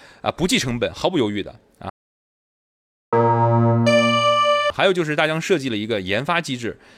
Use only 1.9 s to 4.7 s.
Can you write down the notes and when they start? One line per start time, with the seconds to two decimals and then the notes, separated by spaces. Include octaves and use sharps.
3.13 A#2
3.86 D5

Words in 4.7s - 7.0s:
还有就是大疆设计了一个研发机制，